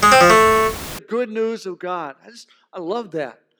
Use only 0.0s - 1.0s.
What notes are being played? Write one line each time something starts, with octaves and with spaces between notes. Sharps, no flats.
G#3
C4
F3
A3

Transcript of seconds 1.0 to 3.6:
good news of God. I just, I love that.